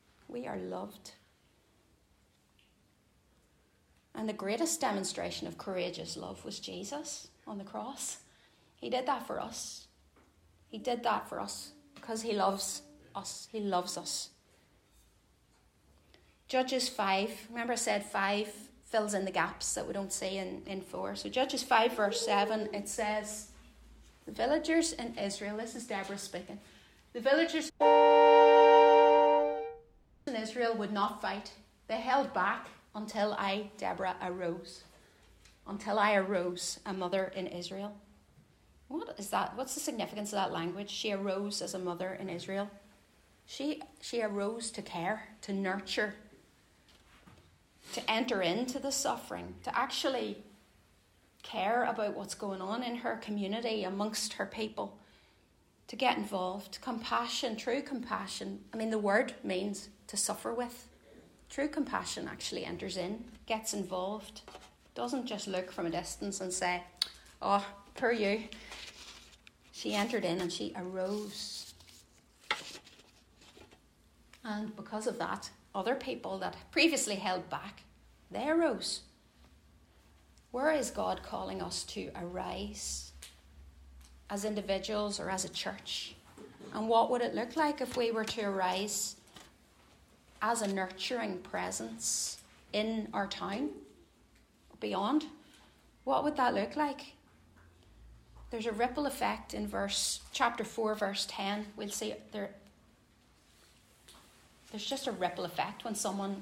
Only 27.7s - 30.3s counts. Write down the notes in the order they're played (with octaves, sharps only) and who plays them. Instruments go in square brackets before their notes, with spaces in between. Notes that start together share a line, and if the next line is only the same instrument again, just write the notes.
[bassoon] D4 [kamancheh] A#4 G5 [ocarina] A#5